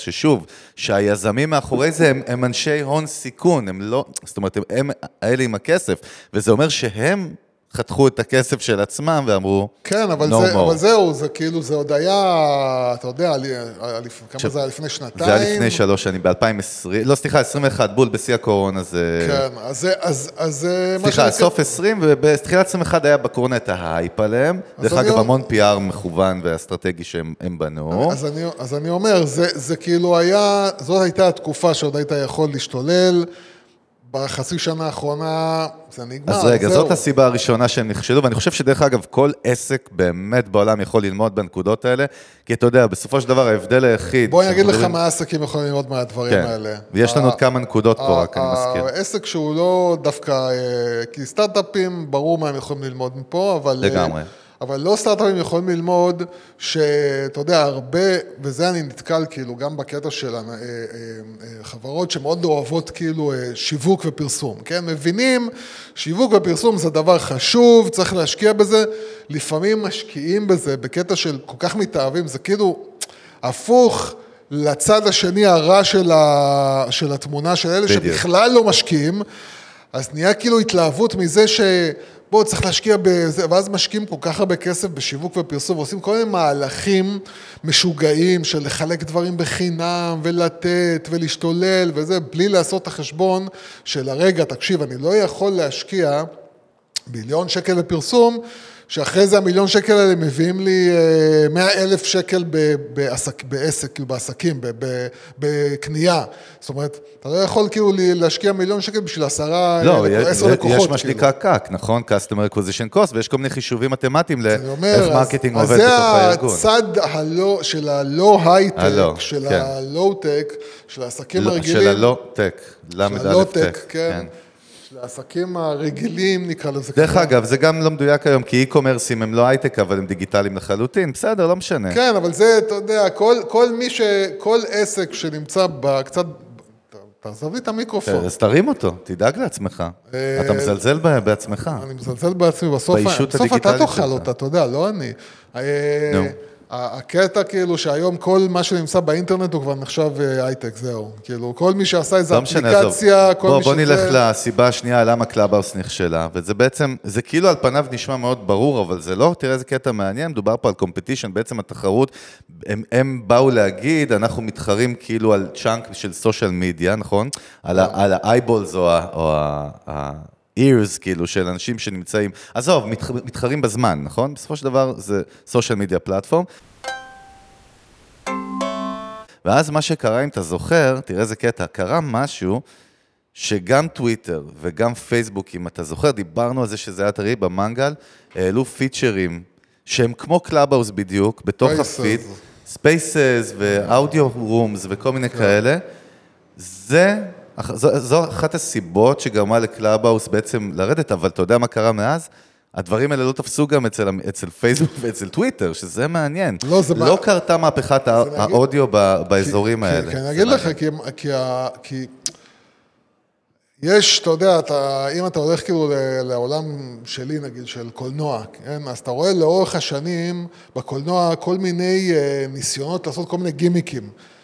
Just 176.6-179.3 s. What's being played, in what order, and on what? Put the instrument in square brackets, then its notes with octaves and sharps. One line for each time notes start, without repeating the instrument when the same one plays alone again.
[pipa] C4 G5
[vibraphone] G3 C4 C6 [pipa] G4 A4 C5
[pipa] A3 C#5